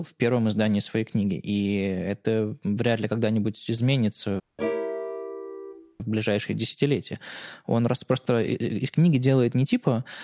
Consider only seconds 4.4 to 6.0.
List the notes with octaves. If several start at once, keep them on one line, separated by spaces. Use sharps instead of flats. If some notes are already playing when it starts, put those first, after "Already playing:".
E4 G4 A#4 C#5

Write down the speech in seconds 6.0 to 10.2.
в ближайшие десятилетия. Он раз просто э, из книги делает не типа,